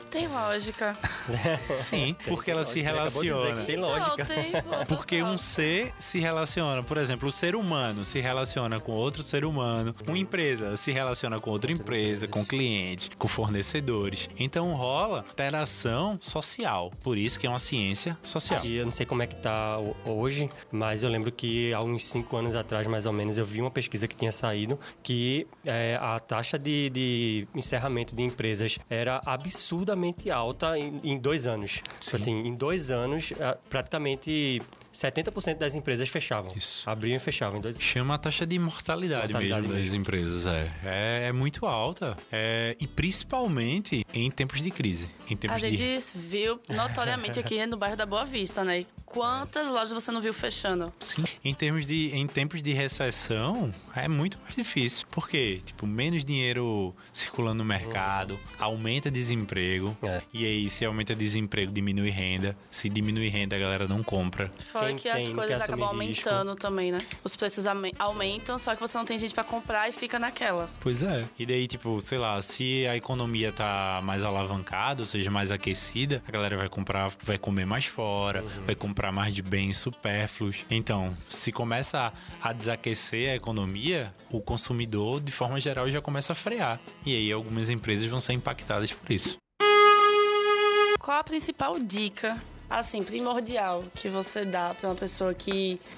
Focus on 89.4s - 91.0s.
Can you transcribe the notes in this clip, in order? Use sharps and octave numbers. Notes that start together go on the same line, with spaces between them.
G#4
G#4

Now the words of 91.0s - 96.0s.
Qual a principal dica, assim, primordial que você dá pra uma pessoa que